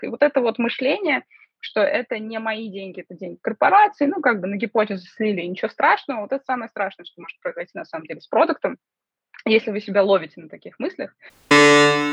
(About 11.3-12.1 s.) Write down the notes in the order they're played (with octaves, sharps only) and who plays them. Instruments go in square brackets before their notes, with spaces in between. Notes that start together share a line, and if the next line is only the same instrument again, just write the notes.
[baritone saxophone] D3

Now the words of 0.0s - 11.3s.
И вот это вот мышление, что это не мои деньги, это деньги корпорации, ну, как бы на гипотезу слили, ничего страшного. Вот это самое страшное, что может произойти на самом деле с продуктом, если вы себя ловите на таких мыслях,